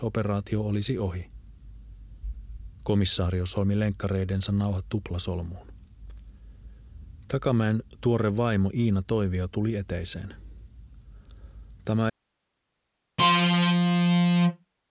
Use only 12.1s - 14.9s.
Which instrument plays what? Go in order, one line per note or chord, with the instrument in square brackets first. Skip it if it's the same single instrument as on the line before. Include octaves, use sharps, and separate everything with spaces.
[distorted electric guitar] F3 C6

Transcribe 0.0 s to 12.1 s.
operaatio olisi ohi. Komissaario solmi lenkkareidensa nauhat tuplasolmuun. Takamäen tuore vaimo Iina Toivio tuli eteiseen. Tämä